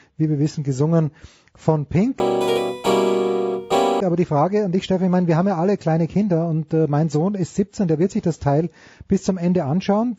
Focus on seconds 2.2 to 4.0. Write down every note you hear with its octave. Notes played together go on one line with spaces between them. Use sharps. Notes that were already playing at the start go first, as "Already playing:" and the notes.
Already playing: B2 G3 A#3 C#4 E4
B4
A#4
B4
B2 G3 A#3 C#4 E4 A#4
B2 G3 A#3 C#4 E4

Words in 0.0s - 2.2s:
wie wir wissen, gesungen von Pink.